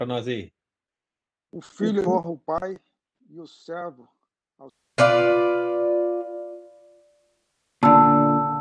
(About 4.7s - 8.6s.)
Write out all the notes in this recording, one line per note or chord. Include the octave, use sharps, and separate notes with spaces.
F4 B4 D5 F5
A#2 D3 A5 E6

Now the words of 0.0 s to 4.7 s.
para nós aí. O filho honra o pai e o servo ao